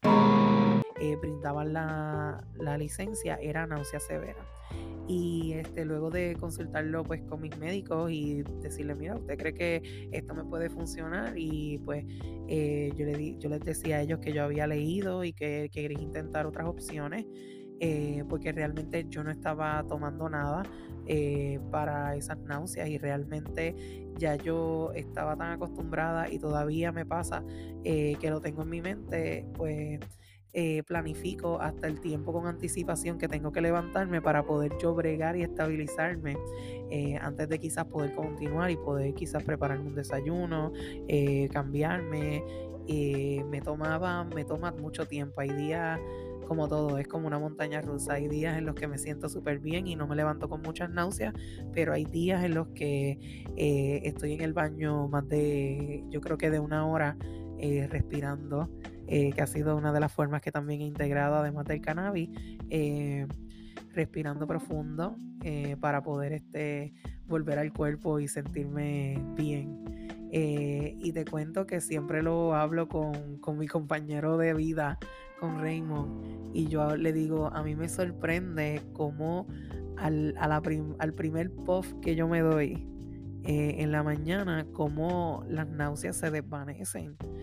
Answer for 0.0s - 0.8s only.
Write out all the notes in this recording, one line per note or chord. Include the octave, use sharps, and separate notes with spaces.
D#2 B2 G3 G#3 A#5 B5 C#6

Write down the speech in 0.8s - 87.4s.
eh, brindaban la, la licencia era náusea severa y este, luego de consultarlo pues con mis médicos y decirle, mira, ¿usted cree que esto me puede funcionar? Y pues eh, yo, le yo les decía a ellos que yo había leído y que, quería intentar otras opciones. Eh, porque realmente yo no estaba tomando nada eh, para esas náuseas y realmente ya yo estaba tan acostumbrada y todavía me pasa que lo tengo en mi mente, pues eh, planifico hasta el tiempo con anticipación que tengo que levantarme para poder yo bregar y estabilizarme eh, antes de quizás poder continuar y poder quizás prepararme un desayuno, eh, cambiarme. me tomaba, me toma mucho tiempo. Hay días como todo, es como una montaña rusa. Hay días en los que me siento súper bien y no me levanto con muchas náuseas, pero hay días en los que estoy en el baño más de, yo creo que de una hora respirando. Eh, que ha sido una de las formas que también he integrado, además del cannabis, eh, respirando profundo eh, para poder este, volver al cuerpo y sentirme bien. y te cuento que siempre lo hablo con, con mi compañero de vida, con Raymond, y yo le digo, a mí me sorprende cómo al, al primer puff que yo me doy en la mañana, cómo las náuseas se desvanecen.